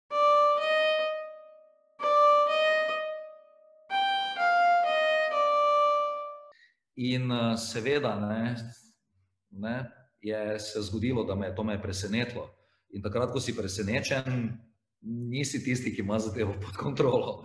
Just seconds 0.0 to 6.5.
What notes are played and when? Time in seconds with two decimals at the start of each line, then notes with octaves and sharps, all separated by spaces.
0.11 D5
0.59 D#5
2.01 D5
2.48 D#5
3.91 G5
4.38 F5
4.85 D#5
5.33 D5